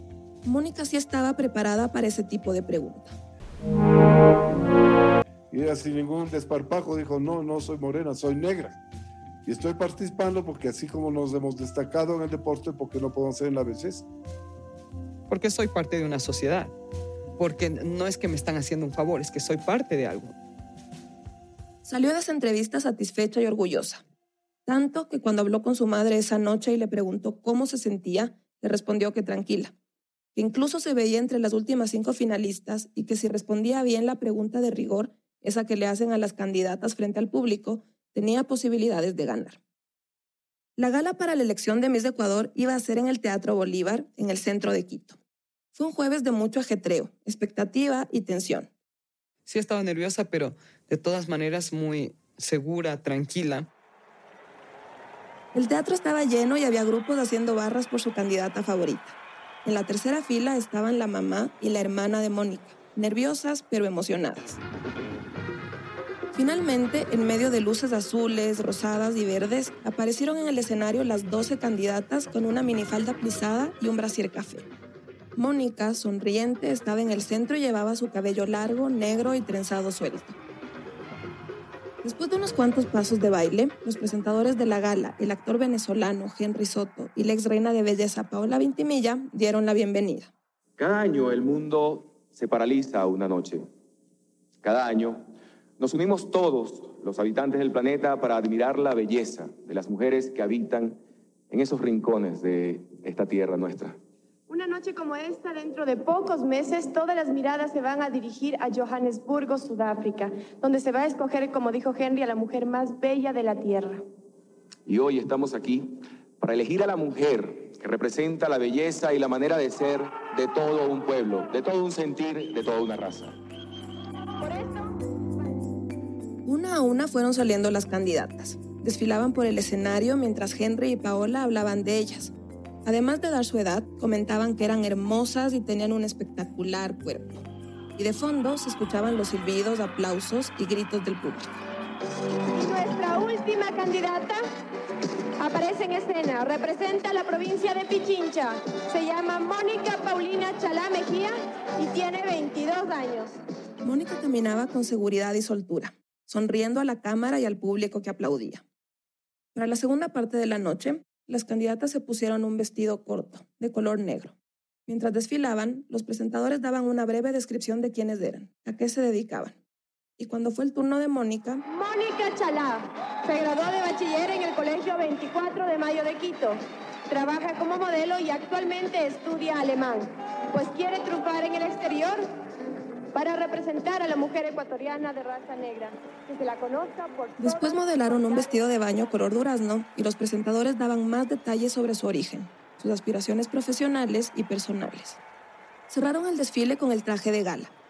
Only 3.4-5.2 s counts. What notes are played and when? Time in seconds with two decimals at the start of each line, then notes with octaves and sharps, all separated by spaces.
3.61 D#2 D#3 G#3
4.48 A#2 F3 C#4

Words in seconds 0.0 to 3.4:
Mónica sí estaba preparada para ese tipo de pregunta.